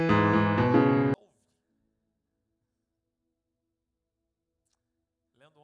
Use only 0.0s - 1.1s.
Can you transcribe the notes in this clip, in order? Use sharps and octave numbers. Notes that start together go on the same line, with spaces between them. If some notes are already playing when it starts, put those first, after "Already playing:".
Already playing: E3
G#2
G#2
B2
C#3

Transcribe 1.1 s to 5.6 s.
ouvir. Lendo